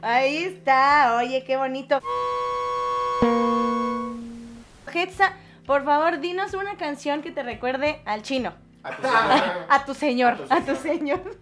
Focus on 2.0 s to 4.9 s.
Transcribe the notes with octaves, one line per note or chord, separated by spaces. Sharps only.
B4 C#6
A#3